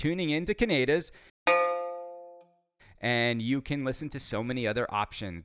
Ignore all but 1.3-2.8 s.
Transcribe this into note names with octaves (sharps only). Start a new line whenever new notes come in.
F3